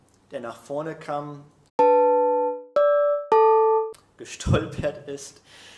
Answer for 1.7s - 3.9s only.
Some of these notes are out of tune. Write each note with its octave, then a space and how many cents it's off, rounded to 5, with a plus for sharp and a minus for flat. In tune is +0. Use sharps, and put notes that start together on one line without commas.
D4 +0 B4 +0 A5 +0
D5 -15 E6 +0
A4 +10 A5 +0 D6 +0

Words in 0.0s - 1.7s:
der nach vorne kam,